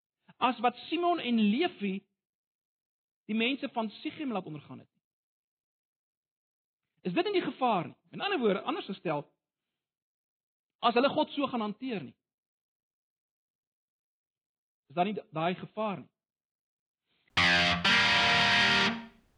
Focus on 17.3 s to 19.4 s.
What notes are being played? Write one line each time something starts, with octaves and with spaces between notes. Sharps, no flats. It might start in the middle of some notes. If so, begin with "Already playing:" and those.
F2
G3 A#3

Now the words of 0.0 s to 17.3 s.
as wat Simon en Levi die mense van Sichem laat ondergaan het. Is dit nie die gevaar nie? In ander woorde, anders gestel, as hulle God so gaan hanteer nie. Is daar nie daai gevaar nie?